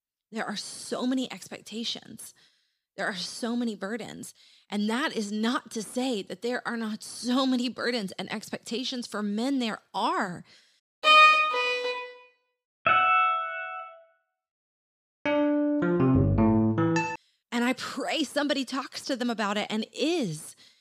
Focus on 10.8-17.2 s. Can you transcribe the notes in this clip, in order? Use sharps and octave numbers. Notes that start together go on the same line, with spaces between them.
D#5
B4
E5 F#5
D4
F3
C3
G1
A2
E3
A5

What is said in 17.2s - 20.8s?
And I pray somebody talks to them about it and is.